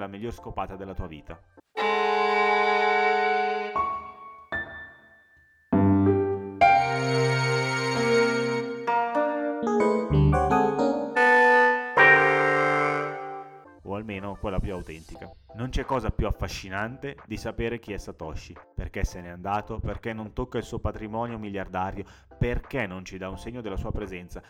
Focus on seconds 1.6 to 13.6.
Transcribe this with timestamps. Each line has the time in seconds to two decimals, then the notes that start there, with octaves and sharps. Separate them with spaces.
1.78 G#3 A4 F#5 G#5 B5 C6
3.76 C#6
4.52 A6
5.73 G2
6.06 G4
6.61 C3 A#4 F5 G5 C#7 D7
7.95 A#3
8.87 A#3
9.15 D4
9.63 A#3 G#4
9.80 A3 E4 B4 C5 D#5 C#7
10.10 D2 D3 G3 D4
10.32 G4 C5 C#5 F#5 D6
10.50 G#3 C4 A4 F#5 G#5 D#6
10.79 A#3 C#4 D4 A#4
11.16 B3 A5
11.97 D3 G4 A#4 C5